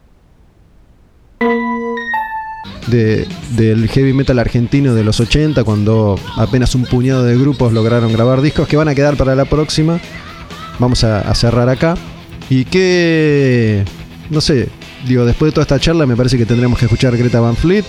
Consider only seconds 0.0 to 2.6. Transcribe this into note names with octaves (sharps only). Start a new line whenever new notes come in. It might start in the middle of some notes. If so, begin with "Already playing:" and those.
A#3 B5 B6
A#6
A5